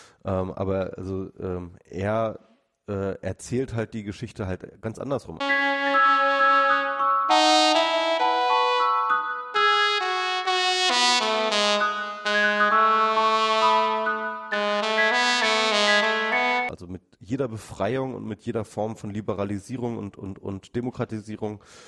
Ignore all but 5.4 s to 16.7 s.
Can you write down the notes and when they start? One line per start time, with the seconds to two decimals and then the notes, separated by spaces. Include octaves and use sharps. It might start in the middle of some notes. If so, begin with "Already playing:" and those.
Already playing: C#4
5.49 G#6 B6
5.86 A6
5.94 E6 G#6
6.39 E6 G#6
6.69 D#6 F#6
6.99 C#6 E6
7.29 D#4 F#5 A5
7.74 E4 E5 G#5
8.20 B4 F#5 A5
8.50 A5 C#6
8.80 C#6 E6
9.10 D#6 F#6
9.55 G#4 E6 G#6
10.01 F#4
10.46 F#4
10.90 B3
11.21 A3
11.51 G#3
11.80 D#6 F#6
12.25 G#3 F#6
12.34 G#6
12.44 F#6
12.52 G#6
12.60 D#6 F#6
12.71 A3 C#6 E6
13.16 A5 C#6
13.62 B5 D#6
14.06 D#6 F#6
14.52 G#3 F#6 A6
14.82 A3
14.97 G#6 B6
15.11 B3
15.42 A3 A6 C#7
15.72 G#3
15.87 G#6 B6
16.02 A3
16.32 B3 A6 C#7